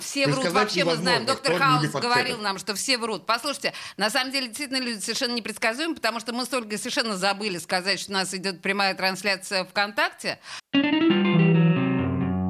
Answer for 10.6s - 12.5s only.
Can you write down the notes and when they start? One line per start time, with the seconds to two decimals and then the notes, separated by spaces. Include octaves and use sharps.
10.75 C#4
10.84 D4
10.93 D#4
11.01 E4
11.10 G3 F4
11.25 F4
11.33 E3
11.39 G4
11.54 F#3
11.76 C3
11.98 F#2
12.21 F#2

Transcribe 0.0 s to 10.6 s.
Все врут, вообще мы знаем. Доктор Хаус говорил нам, что все врут. Послушайте, на самом деле действительно люди совершенно непредсказуемы, потому что мы с Ольгой совершенно забыли сказать, что у нас идет прямая трансляция ВКонтакте,